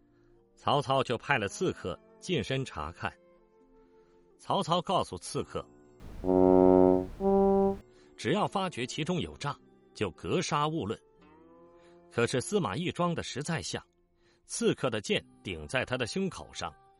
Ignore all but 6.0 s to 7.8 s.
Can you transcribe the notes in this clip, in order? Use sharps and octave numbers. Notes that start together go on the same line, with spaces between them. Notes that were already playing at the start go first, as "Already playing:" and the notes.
F#2
G3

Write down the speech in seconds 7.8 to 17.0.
只要发觉其中有诈，就格杀勿论。可是司马懿装的实在像。刺客的剑顶在他的胸口上，